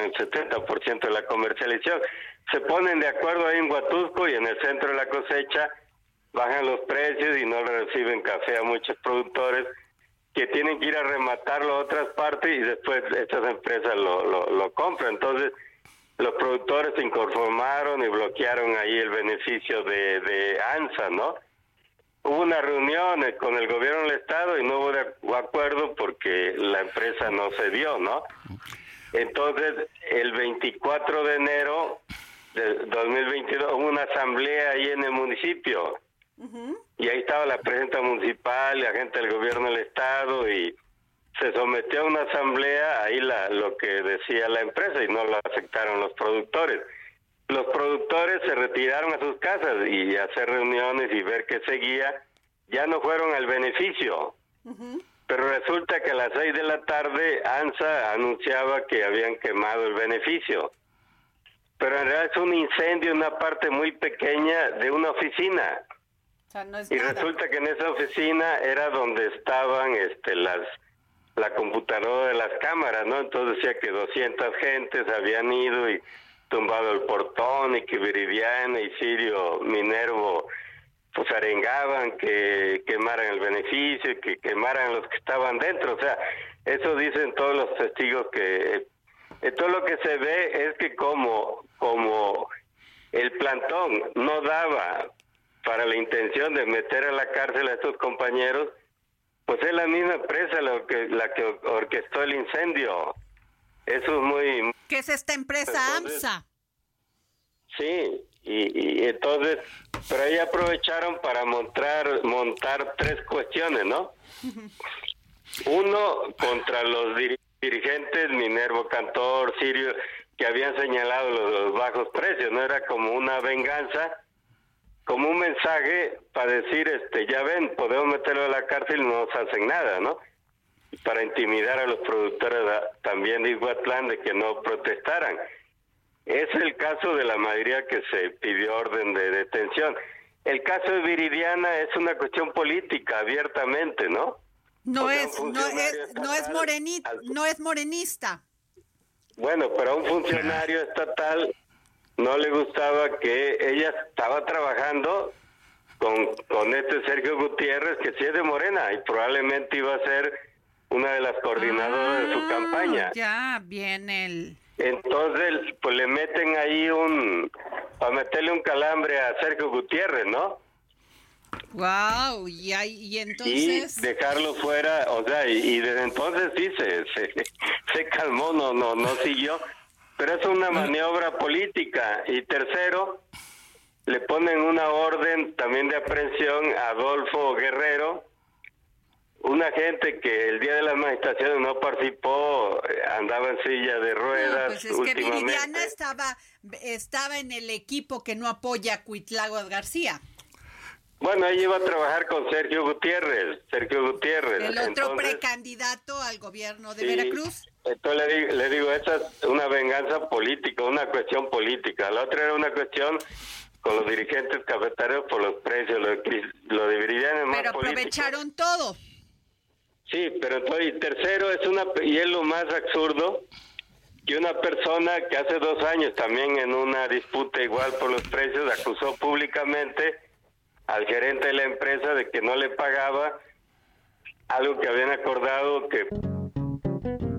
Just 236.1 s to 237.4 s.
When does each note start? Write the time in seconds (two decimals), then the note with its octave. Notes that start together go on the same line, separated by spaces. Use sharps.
236.11 D#1 G#3
236.23 F#2 C#3 G#3
236.56 D#1 C#3
236.85 C#3 F3 G3
237.02 F#1 B3
237.20 A1 F#2 C3 A#3